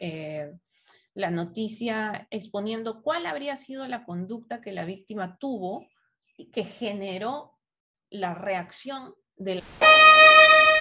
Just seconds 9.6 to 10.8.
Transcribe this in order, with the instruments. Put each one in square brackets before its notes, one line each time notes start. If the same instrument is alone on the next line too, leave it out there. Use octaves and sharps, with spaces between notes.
[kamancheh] D#5 D#6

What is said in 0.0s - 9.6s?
eh, la noticia exponiendo cuál habría sido la conducta que la víctima tuvo y que generó la reacción del